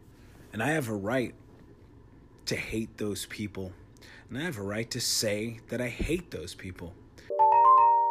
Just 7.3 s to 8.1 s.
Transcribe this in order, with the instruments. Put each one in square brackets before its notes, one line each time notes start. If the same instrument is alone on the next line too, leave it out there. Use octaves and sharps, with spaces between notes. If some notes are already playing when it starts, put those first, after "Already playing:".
Already playing: [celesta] G4 A#4 D5
A5
A#5
C6
A#5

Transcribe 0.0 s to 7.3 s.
And I have a right to hate those people. And I have a right to say that I hate those people.